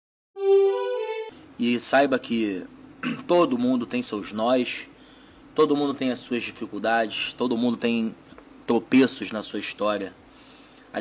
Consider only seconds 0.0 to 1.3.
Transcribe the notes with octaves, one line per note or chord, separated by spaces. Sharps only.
G4
B4
A4